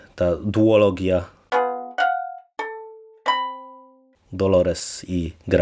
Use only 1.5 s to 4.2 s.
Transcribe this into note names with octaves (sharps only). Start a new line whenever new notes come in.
B3 F4 G#4
F5 F#5
A4
C4 B5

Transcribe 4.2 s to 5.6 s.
Dolores i